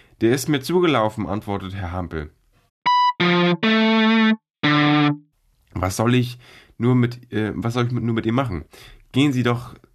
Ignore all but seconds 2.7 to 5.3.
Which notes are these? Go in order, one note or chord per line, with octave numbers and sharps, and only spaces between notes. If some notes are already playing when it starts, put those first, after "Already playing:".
B5
F3
A3
D3